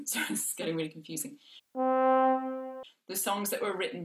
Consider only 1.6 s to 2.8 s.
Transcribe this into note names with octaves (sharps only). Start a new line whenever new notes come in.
C4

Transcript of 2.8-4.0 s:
The songs that were written